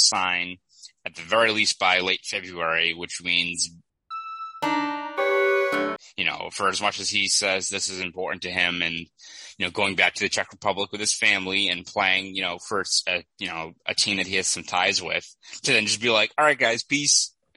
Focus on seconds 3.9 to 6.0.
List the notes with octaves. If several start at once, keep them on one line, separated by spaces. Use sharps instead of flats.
E6
D4 D#4 A#5
G4 B4 C#5
F#2 A3 D4